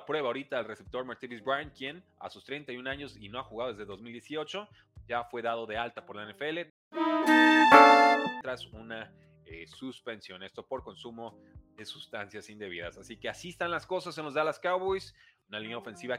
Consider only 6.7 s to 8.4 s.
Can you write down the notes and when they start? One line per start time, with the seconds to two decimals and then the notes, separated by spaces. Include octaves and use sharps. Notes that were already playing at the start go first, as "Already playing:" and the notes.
6.94 D#4 E4
7.27 B3 D#4 A5
7.72 C#4 D4 A4 F5